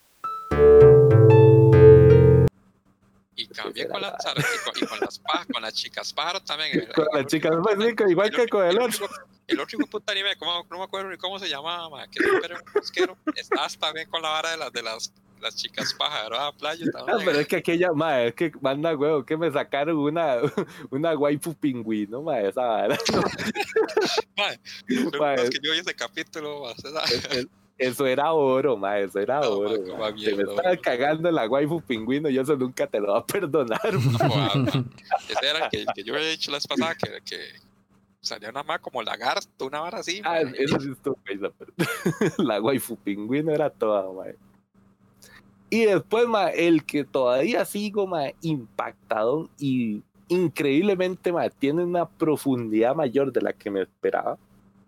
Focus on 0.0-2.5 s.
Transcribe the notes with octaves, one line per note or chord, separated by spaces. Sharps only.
E6
D2
C3
A2
A5
F2
A#4